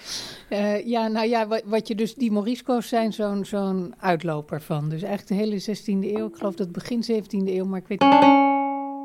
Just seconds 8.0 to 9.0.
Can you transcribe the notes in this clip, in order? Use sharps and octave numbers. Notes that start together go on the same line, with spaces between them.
C#4
D4
C#4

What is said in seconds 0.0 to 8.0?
uh, ja, nou ja, wat, je dus, die Morisco's zijn zo'n zo'n uitloper van. Dus eigenlijk de hele 16e eeuw, ik geloof dat begin 17e eeuw, maar ik weet